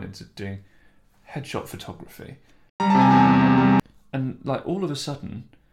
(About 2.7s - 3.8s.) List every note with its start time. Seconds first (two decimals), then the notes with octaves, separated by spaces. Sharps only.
2.80 G3 A#5
2.90 C3 A5
3.01 G#5
3.11 E2 A5
3.26 E2
3.41 C3
3.58 G3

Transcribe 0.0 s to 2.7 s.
into doing headshot photography,